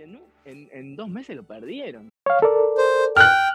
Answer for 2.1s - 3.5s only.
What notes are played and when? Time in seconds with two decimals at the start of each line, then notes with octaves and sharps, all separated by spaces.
2.26 C#5 F5
2.42 A4 A#4 D5
2.78 C5
3.17 G5 F6 F#6